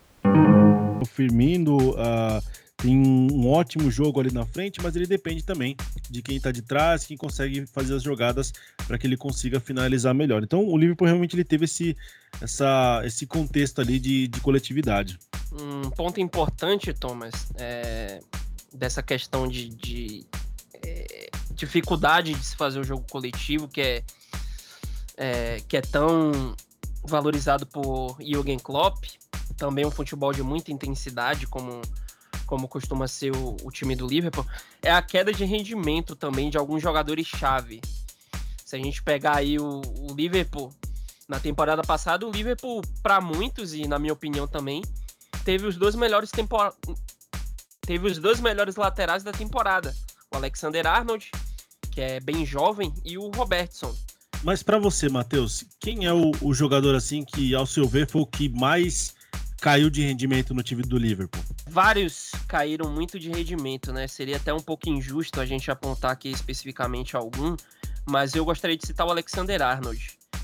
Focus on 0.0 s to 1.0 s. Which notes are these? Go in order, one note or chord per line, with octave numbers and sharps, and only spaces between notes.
G2
D#3
G#2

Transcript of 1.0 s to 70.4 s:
O Firmino uh, tem um ótimo jogo ali na frente, mas ele depende também de quem está de trás, quem consegue fazer as jogadas para que ele consiga finalizar melhor. Então o Liverpool realmente ele teve esse, essa, esse contexto ali de, de coletividade. Um ponto importante, Thomas, é, dessa questão de, de é, dificuldade de se fazer o jogo coletivo, que é, é, que é tão valorizado por Jürgen Klopp, também um futebol de muita intensidade, como, como costuma ser o, o time do Liverpool, é a queda de rendimento também de alguns jogadores-chave. Se a gente pegar aí o, o Liverpool, na temporada passada, o Liverpool, para muitos, e na minha opinião também, teve os dois melhores tempor... teve os dois melhores laterais da temporada. O Alexander Arnold, que é bem jovem, e o Robertson. Mas para você, Matheus, quem é o, o, jogador assim que, ao seu ver, foi o que mais caiu de rendimento no time do Liverpool? Vários caíram muito de rendimento, né? Seria até um pouco injusto a gente apontar aqui especificamente algum, mas eu gostaria de citar o Alexander Arnold,